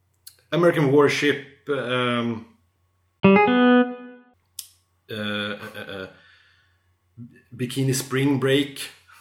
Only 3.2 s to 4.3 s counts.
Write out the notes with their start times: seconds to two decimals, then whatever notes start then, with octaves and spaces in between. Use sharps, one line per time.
3.24 G3
3.36 G#4
3.47 B3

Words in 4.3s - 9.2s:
eh, eh, eh, Bikini Spring Break.